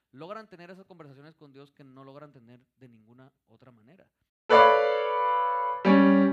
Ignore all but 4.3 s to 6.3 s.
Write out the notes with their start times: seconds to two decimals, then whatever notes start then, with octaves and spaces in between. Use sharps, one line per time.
4.49 A4 B4 C#5 D5 F5 B5
5.85 G3 C#4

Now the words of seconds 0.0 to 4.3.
logran tener esas conversaciones con Dios que no logran tener de ninguna otra manera.